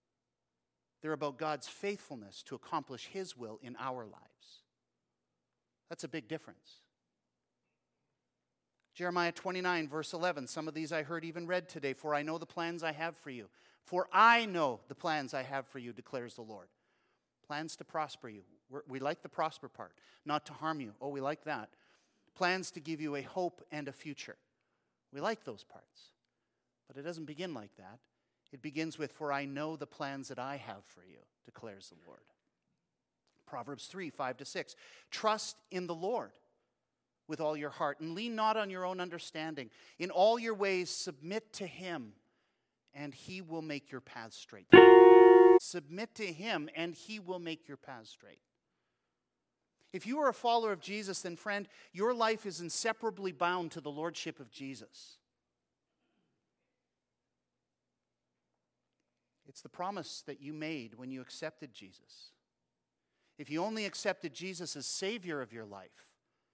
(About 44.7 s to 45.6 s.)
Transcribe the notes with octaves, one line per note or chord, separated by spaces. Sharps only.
F4 F#4 A#4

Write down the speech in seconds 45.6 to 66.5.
Submit to Him, and He will make your paths straight. If you are a follower of Jesus, then, friend, your life is inseparably bound to the Lordship of Jesus. It's the promise that you made when you accepted Jesus. If you only accepted Jesus as Savior of your life